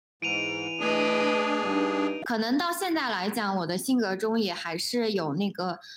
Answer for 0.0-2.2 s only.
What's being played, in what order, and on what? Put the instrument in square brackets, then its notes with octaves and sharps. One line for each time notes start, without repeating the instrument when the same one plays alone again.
[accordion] G#2 [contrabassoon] E3 [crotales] D7 D#7 F7
[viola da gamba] A3 B4 D#5 [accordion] D4 G#4
[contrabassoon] G2 [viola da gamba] D#4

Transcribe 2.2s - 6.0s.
可能到现在来讲，我的性格中也还是有那个。